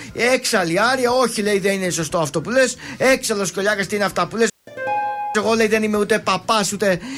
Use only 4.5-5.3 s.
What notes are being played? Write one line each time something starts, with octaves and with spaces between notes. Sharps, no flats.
D5
C5
G#5